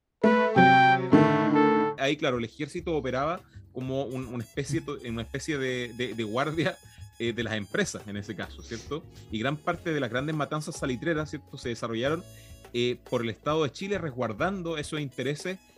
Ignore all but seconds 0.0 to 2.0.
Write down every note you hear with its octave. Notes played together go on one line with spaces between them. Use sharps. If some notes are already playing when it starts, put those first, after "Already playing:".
A3 B4
C3 F#3 G5
A2 D3 D#3 A3
A4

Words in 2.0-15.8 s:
ahí, claro, el ejército operaba como una especie, una especie de, guardia eh, de las empresas en ese caso, ¿cierto? Y gran parte de las grandes matanzas salitreras, ¿cierto? Se desarrollaron por el Estado de Chile resguardando esos intereses